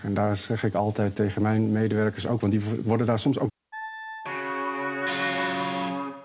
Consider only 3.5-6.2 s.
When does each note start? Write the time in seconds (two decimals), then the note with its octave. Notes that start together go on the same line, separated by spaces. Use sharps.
3.73 A5
4.26 C#3 F#4
5.08 F#3 F4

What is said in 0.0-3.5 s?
En daar zeg ik altijd tegen mijn medewerkers ook, want die worden daar soms ook